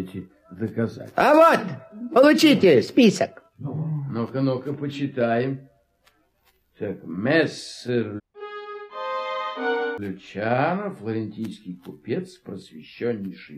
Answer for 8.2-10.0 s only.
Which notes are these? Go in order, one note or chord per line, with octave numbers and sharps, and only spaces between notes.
G#4
C5 D#5 A5 C6
C4 D4 A#4 F#5